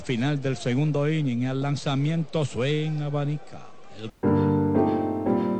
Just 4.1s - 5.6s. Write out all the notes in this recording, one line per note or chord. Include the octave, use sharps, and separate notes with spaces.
G2 D3 G3 A#3
A#2 A3 C4 D#4 G4
A#2 G3 C4